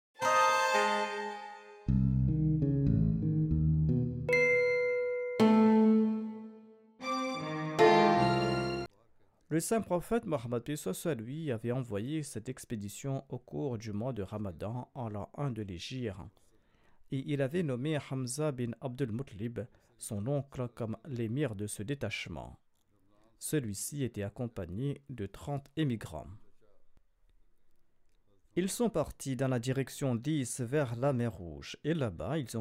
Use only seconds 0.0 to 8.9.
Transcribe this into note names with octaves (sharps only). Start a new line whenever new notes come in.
A#4 C5 D#5 A5
G#3
C2
D#3
C#3
A1
D#3
D#2
B2
B4 C7
A3
C4 D6
D#3
D#3 G#3 E4 F4 G4 A4 D#5
C2 F6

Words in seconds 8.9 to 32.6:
Le saint prophète Mohammed lui avait envoyé cette expédition au cours du mois de Ramadan en l'an 1 de l'Égypte et il avait nommé Hamza bin Abdul Mutlib, son oncle, comme l'émir de ce détachement. Celui-ci était accompagné de 30 émigrants. Ils sont partis dans la direction d'Is vers la mer Rouge, et là-bas ils ont